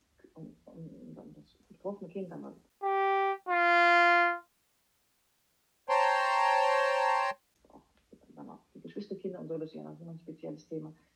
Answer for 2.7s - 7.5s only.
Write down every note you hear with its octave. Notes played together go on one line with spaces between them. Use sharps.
G4
F4
C5 C#5 G5 A5 A#5 C6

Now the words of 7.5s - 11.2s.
auch, dann auch die Geschwisterkinder und so, das ist ja noch ein spezielles Thema,